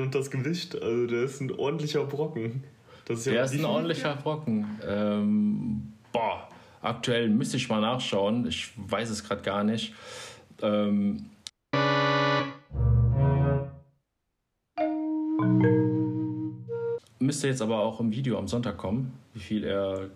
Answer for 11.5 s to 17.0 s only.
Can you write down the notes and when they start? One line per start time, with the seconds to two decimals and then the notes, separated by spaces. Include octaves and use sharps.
11.73 C#3 D4 B4
12.72 C#2 A#2
13.15 E2 C#3
14.78 D#4 D#5 F5
15.39 B2 F#3
15.61 A2 A#4
16.69 A#4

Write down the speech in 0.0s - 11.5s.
und das Gewicht. Also, der ist ein ordentlicher Brocken. Das ist ja der ist ein ordentlicher Brocken. Ähm, boah, aktuell müsste ich mal nachschauen. Ich weiß es gerade gar nicht. Ähm,